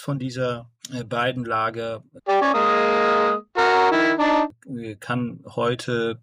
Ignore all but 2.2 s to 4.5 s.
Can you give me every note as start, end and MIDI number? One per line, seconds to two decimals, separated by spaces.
2.28 2.37 67
2.28 2.37 74
2.41 2.50 61
2.41 2.50 74
2.54 3.33 56
2.54 3.33 58
2.54 3.33 87
3.58 3.91 66
3.58 3.91 70
3.92 4.12 51
3.92 4.12 64
4.19 4.41 62
4.19 4.41 63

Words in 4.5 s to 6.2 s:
äh, kann heute